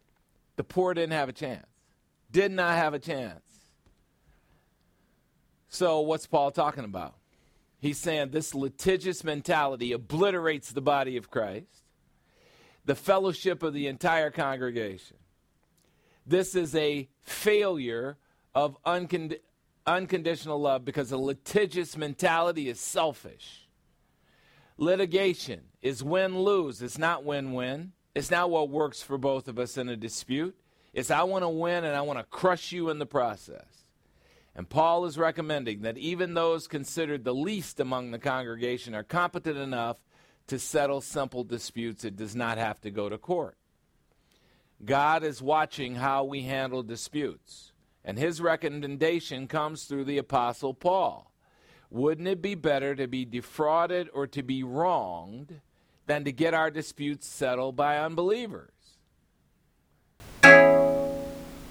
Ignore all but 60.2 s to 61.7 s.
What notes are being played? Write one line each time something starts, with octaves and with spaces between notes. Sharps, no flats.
E3 B3 C#4 E4 G#4 C#5